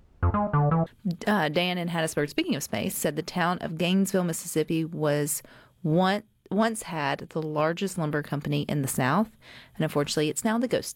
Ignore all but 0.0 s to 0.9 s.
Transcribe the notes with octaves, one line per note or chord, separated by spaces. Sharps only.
F2
G#3
D3
E3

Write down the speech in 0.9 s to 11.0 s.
Uh, Dan in Hattiesburg, speaking of space, said the town of Gainesville, Mississippi was one, once had the largest lumber company in the South, and unfortunately, it's now the ghost